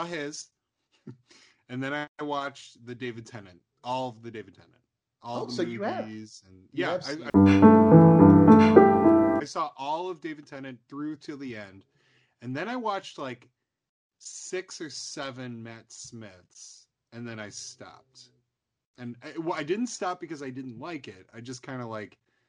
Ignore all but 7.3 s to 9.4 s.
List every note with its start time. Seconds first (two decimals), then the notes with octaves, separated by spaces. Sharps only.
7.34 G2
7.62 A3
7.91 E3
8.19 G2
8.48 A3
8.76 G4
9.04 E4